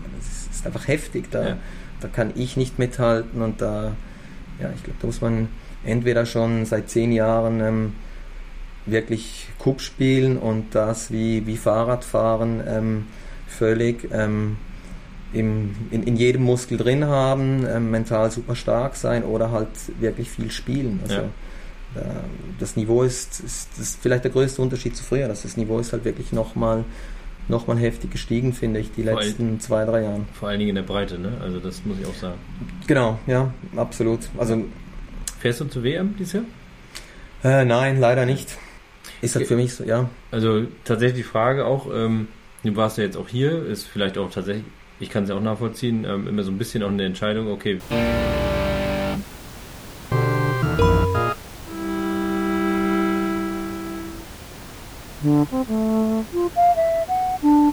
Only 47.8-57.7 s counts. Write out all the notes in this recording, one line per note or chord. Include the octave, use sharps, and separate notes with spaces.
B1 E2 A#2 D3 G3 D5
B2 D3 G4 C5
D#2 D3 E3 F6
A#1 F#2 A#4 B5
A#2 G#4 D#5 F5
G3 E4
D3
C4
A3
F4
F5
E5
F#5
D4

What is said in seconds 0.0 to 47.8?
das ist, einfach heftig. Da, ja. da kann ich nicht mithalten und da, ja, ich glaube, da muss man entweder schon seit zehn Jahren ähm, wirklich Cup spielen und das wie, wie Fahrradfahren ähm, völlig ähm, im, in, in jedem Muskel drin haben, ähm, mental super stark sein oder halt wirklich viel spielen. Also, ja das Niveau ist, ist, ist vielleicht der größte Unterschied zu früher. Dass das Niveau ist halt wirklich nochmal noch mal heftig gestiegen, finde ich, die letzten all, zwei, drei Jahre. Vor allen Dingen in der Breite, ne? Also das muss ich auch sagen. Genau, ja, absolut. Also Fährst du zur WM dieses Jahr? Äh, nein, leider nicht. Ist halt für mich so, ja. Also tatsächlich die Frage auch, ähm, du warst ja jetzt auch hier, ist vielleicht auch tatsächlich ich kann es ja auch nachvollziehen, ähm, immer so ein bisschen auch eine Entscheidung, okay,